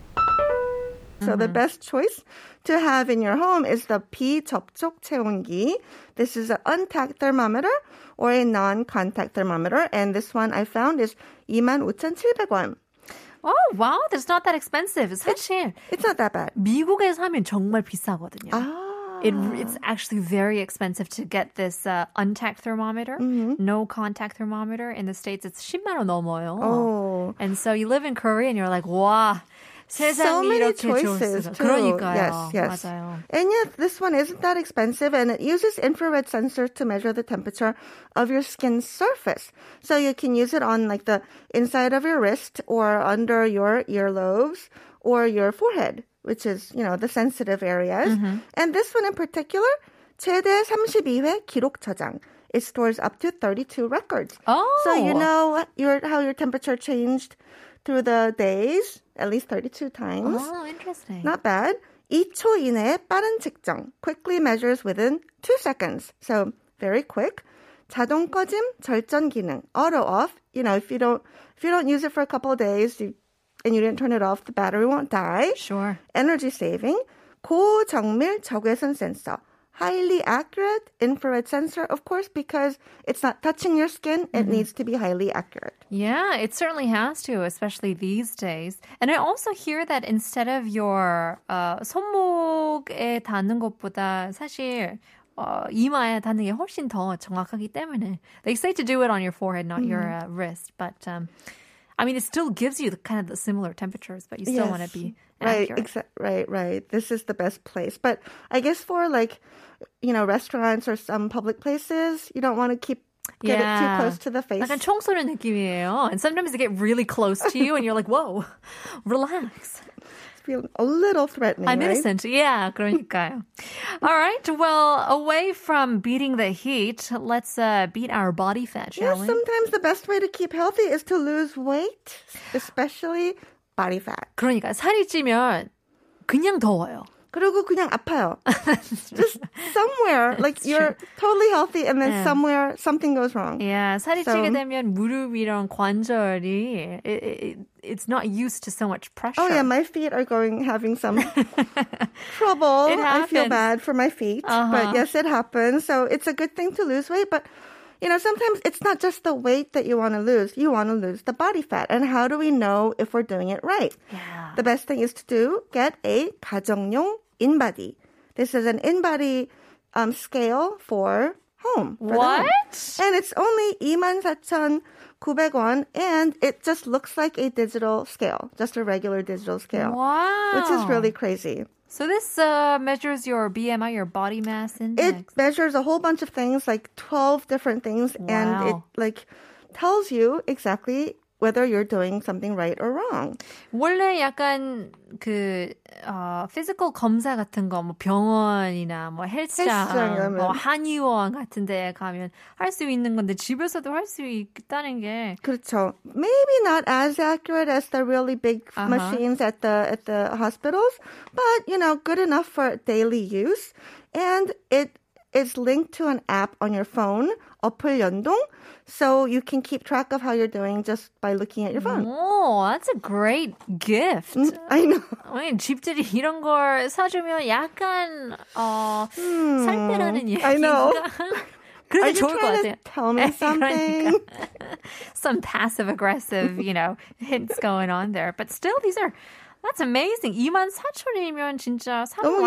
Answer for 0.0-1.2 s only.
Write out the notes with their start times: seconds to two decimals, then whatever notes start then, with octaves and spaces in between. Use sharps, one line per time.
0.17 E6
0.28 E6
0.39 D5
0.49 B4